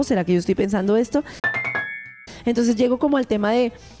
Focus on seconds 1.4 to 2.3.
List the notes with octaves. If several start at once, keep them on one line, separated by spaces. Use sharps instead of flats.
A6
C7
C#7
G#6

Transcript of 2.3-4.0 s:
Entonces llego como al tema de,